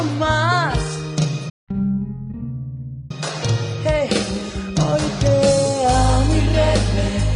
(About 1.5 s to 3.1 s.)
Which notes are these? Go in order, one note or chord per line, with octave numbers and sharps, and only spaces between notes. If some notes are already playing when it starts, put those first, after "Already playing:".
F1 F2 C3 G3
G#3
G#3
D2 C3 A#3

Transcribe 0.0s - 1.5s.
más.